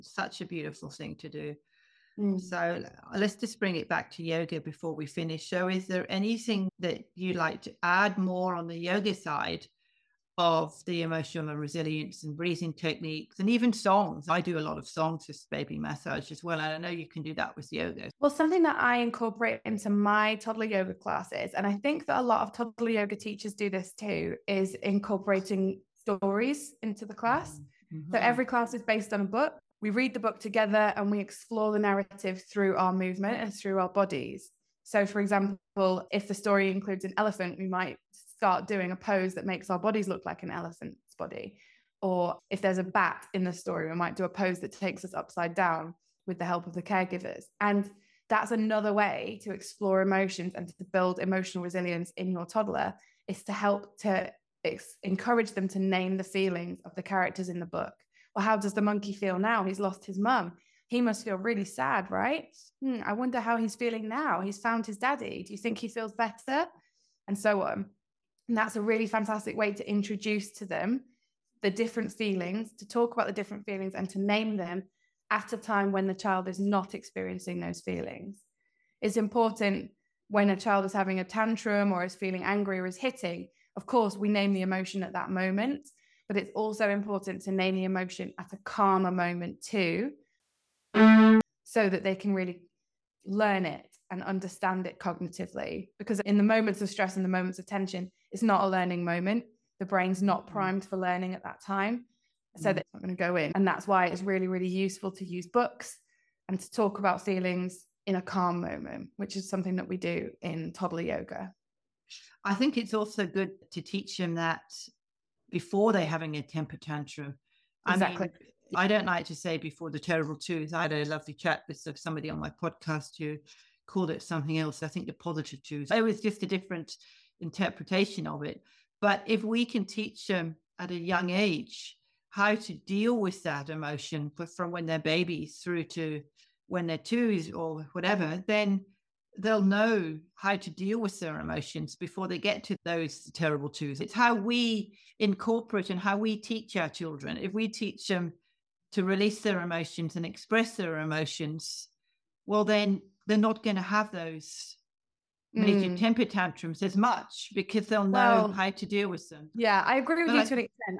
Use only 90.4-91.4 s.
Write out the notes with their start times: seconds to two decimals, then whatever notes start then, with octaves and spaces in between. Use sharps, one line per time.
90.95 A3